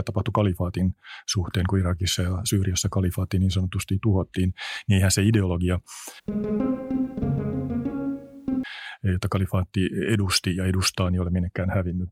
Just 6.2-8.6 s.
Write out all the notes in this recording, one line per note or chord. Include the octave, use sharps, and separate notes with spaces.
G#3
G#3
C4
C4
G#3
F2 C#3 A#3
G#3
C4
A#3
C#4
C4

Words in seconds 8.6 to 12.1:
jota kalifaatti edusti ja edustaa, niin ole minnekään hävinnyt.